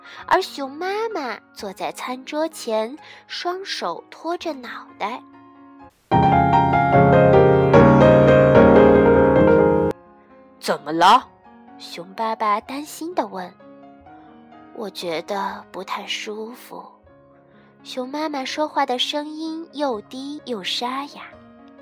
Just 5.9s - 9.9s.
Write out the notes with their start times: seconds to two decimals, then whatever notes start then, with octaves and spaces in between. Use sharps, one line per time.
6.11 F2 C#3 G#3 G5 A#5
6.23 G5
6.32 F5 G#5
6.53 G5 A#5
6.73 F5 G#5
6.92 F2 C#3 G#3 C#5 F5
7.13 C5 D#5
7.33 G4 A#4
7.73 D#2 C#3 G3 A#3 A#4 C#5
8.01 C5 D#5
8.28 C5 D#5
8.55 D#2 C#3 G3 A#3 A#4 C#5
8.75 G#4 C5
8.95 G#4 C5
9.06 A#4
9.15 G#4 C5
9.36 F2 D#3 G#3 C5
9.47 A#4
9.58 G#4 C5